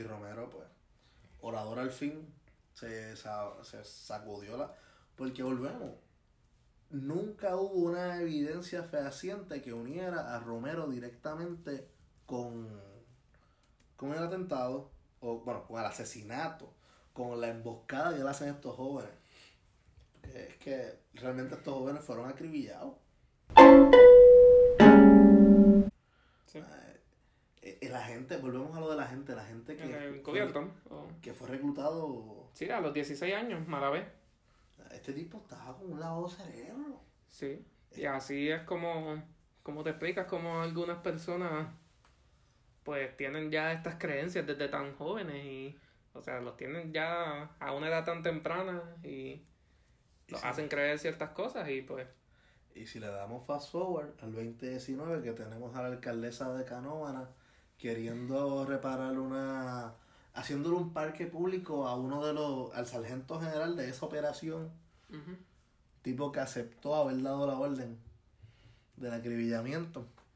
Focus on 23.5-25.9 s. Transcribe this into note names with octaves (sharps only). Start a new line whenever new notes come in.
C#4 E4 C5 A5
B4
G3 G#3 A#3 C#4